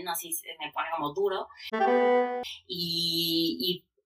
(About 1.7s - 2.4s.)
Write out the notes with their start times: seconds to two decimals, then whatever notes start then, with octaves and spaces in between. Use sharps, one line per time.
1.73 A3
1.80 G4
1.87 B3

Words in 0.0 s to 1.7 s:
¿no? Así me pone como duro